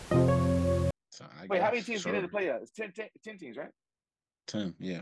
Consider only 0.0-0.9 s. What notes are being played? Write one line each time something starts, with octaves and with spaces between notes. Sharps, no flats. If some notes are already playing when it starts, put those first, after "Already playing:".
F2 C3 F3 D#5
C#5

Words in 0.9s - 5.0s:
So I Wait, how many teams sure. get in the playoffs? It's 10, 10, 10 teams, right? Ten, yeah.